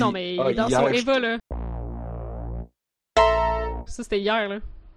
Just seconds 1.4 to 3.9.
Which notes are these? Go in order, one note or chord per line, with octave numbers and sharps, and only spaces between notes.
A#1
A#1 A4 E5 A#5 C6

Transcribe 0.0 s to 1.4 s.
Non, mais Ah, est dans hier, son je- Eva, là.